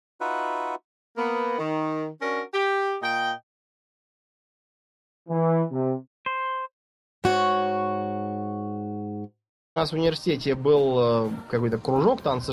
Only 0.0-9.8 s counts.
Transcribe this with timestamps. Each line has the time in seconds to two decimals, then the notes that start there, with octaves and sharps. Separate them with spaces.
0.21 D#4 F4 F#4 B4 E5 F#5
1.18 A#3 B3
1.58 D#3
2.22 C#4 D4 F#4 A#4
2.54 G4
3.03 A#2 D#5 G5
5.29 E3
5.71 C3
6.26 C5
7.24 G#2 F#4 C#5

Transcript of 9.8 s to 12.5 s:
нас в университете был э, какой-то кружок танца